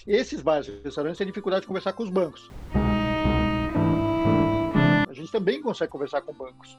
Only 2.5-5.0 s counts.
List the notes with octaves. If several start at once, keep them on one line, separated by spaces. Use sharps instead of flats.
C2 B2 G#3 D#4
C2 B2 G#3
G#2 E3 A3 D4 E4
G#2 E3 A3 D4
C3 E3 G#3 D4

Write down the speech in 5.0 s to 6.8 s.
A gente também consegue conversar com bancos.